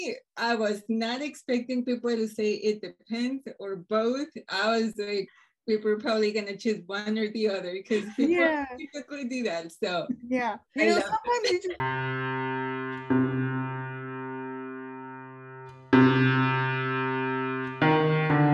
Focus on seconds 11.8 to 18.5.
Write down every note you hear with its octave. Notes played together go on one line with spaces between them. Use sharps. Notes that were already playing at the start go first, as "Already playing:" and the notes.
Already playing: C3
C3
C3
D#3
D3